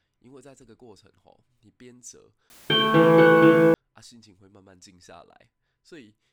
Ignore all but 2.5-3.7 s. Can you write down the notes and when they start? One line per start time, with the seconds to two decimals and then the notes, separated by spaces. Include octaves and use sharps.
2.70 A3 G5
2.94 E3
3.18 A3 F#5
3.42 E3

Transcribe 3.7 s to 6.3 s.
啊，心情会慢慢静下来，所以